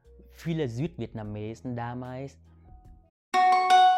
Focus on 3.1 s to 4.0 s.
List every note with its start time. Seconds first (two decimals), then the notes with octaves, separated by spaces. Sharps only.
3.34 F#4
3.52 C#6
3.70 F#5